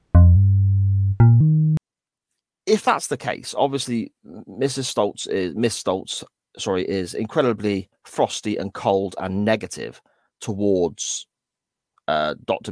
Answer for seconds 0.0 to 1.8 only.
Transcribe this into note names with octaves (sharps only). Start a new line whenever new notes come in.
F2
G2
A#2
D#3